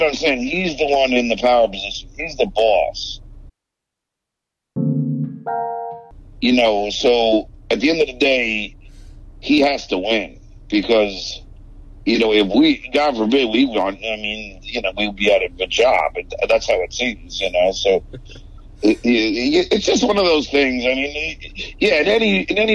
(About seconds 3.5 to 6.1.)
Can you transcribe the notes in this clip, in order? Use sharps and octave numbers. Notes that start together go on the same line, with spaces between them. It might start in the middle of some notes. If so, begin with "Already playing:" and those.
D3 D#3 F3 A3 A#3 C4
A#4 F5 G5 A#5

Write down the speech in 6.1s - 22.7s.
You know, so at the end of the day, he has to win because you know, if we, God forbid, we want, I mean, you know, we'd be out of a job. And that's how it seems, you know. So it, it, it's just one of those things. I mean, yeah, in any, in any,